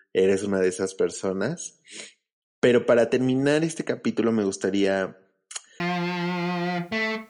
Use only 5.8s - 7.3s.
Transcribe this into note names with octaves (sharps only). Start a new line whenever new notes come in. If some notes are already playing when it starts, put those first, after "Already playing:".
Already playing: F3
A3